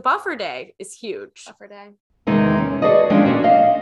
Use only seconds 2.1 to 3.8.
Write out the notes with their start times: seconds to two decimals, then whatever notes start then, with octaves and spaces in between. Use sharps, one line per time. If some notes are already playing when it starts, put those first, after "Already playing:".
2.27 E2 C3 D#3 G#3 C4 D#4
2.58 C#4
2.82 F#4 G#4 A4 B4 D5 D#5
3.10 D#2 F3 G#3 C#4 D4 G5
3.25 C#4 F#4 G4 C5 D5
3.44 D#5 F5